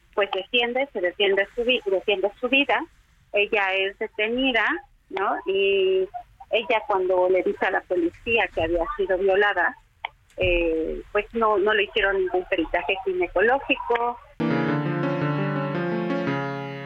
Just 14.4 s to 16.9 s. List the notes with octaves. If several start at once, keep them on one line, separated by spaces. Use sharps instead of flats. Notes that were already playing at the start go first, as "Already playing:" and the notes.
Already playing: E3 A#3 D4
C#3
D3
F3
C#4
D3
G3
C#4
F3
A3
C#4
C#3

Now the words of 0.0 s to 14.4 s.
pues defiende, se defiende su, defiende su vida. Ella es detenida, ¿no? Y ella cuando le dice a la policía que había sido violada, eh, pues no, no le hicieron ningún peritaje ginecológico,